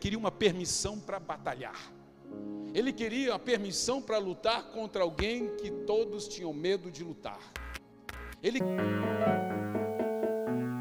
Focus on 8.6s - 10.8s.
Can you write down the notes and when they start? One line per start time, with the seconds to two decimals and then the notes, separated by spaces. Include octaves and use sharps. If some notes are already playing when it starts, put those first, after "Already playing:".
Already playing: F#3 D#5
8.78 G#2
9.03 A3
9.21 E5
9.26 F#3 F#5
9.50 G#2
9.75 A3
9.99 A3
10.23 A3
10.47 B2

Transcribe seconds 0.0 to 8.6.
queria uma permissão para batalhar. Ele queria a permissão para lutar contra alguém que todos tinham medo de lutar. Ele